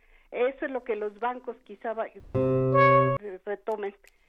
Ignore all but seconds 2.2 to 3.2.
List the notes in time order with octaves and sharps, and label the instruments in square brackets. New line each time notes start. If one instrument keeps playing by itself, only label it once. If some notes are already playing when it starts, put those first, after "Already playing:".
[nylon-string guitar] C3
[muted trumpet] C#5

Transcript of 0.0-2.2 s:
eso es lo que los bancos quizá